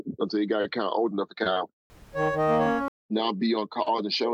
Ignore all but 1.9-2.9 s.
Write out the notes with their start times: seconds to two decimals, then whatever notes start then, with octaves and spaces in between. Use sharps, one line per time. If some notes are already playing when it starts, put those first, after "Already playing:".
2.15 D#3 C#5
2.32 D#3
2.38 D#5
2.48 A#3
2.59 C#5
2.65 C#4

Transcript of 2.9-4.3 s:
now be on college show.